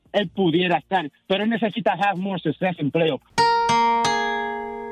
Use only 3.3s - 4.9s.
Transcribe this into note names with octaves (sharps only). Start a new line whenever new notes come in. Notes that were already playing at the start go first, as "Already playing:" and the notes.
A#4
A#3
G#4